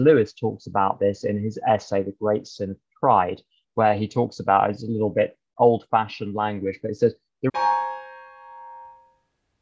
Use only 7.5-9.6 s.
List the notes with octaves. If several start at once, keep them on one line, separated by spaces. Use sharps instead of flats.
C5 G#5 A#5 C#6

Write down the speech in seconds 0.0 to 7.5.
Lewis talks about this in his essay, The Great Sin of Pride, where he talks about it's a little bit old fashioned language, but he says the